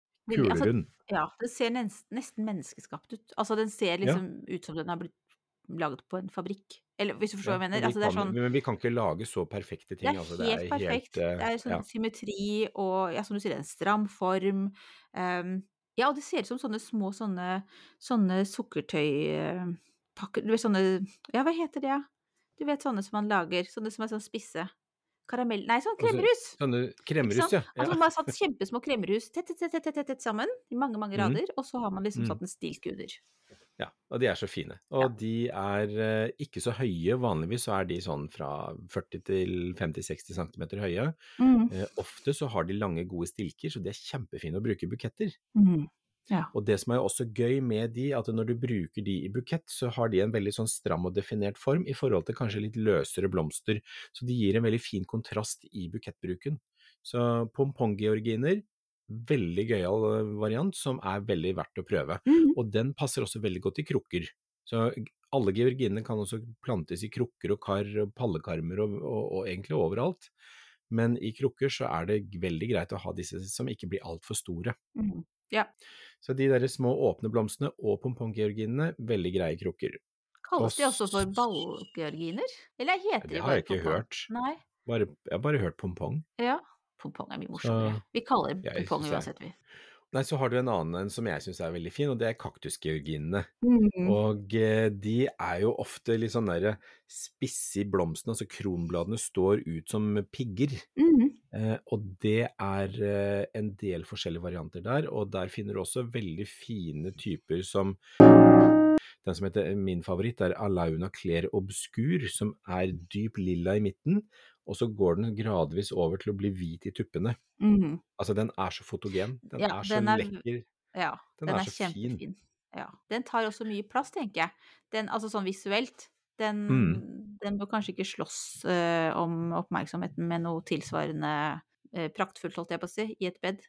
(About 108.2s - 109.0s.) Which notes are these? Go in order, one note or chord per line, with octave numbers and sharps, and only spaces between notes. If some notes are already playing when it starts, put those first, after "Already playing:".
Already playing: A#1 A#2 F#3 C#4 D#4 G#4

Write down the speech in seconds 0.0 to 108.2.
Kulerund. altså, Ja, den ser nesten, menneskeskapt ut. Altså, den ser liksom ut som den har blitt laget på en fabrikk. Eller hvis du forstår hva jeg mener. Altså, det er sånn Men vi kan ikke lage så perfekte ting. Det er altså, helt perfekt. eh, Det er sånn ja. symmetri og, ja, som du sier, en stram form. Um, ja, og det ser ut som sånne små sånne, sånne sukkertøypakker Du vet sånne Ja, hva heter det, ja? Du vet sånne som man lager, sånne som er sånn spisse. Karamell Nei, sånn Altså, kremmerhus! Sånne kremmerhus, ja. Altså man har satt kjempesmå kremmerhus tett, tett, tett, tett, sammen, i mange, mange rader, rader, og så har man liksom Mm. satt en stilk under. Ja, og de er så fine. Og Ja. de er eh, ikke så høye, vanligvis så er de sånn fra 40 til 50-60 cm høye. Eh, ofte så har de lange, gode stilker, så de er kjempefine å bruke i buketter. Mm. Ja. Og det som er også gøy med de, at når du bruker de i bukett, så har de en veldig sånn stram og definert form i forhold til kanskje litt løsere blomster, så de gir en veldig fin kontrast i bukettbruken. Så pomponggeorginer, veldig gøyal eh, variant som er veldig verdt å prøve. Mhm. Og den passer også veldig godt i krukker. Så alle georginene kan også plantes i krukker og kar og pallekarmer og, og, og egentlig overalt. Men i krukker så er det veldig greit å ha disse som ikke blir altfor store. Mhm. Ja. Så de der små åpne blomstene og pomponggeorginene, veldig greie krukker. Kalles de også for ballgeorginer? Eller heter de bare pompong? Det har jeg ikke pompong? hørt. Nei. Bare, jeg har bare hørt pompong. Ja. Pompong er mye morsommere. Vi kaller det pompong uansett, vi. Nei, så har du en annen en som jeg syns er veldig fin, og det er kaktusgeorginene. Mm. Og eh, de er jo ofte litt sånn derre spisse i blomstene, altså kronbladene står ut som pigger. Mhm. Eh, og det er eh, en del forskjellige varianter der, og der finner du også veldig fine typer som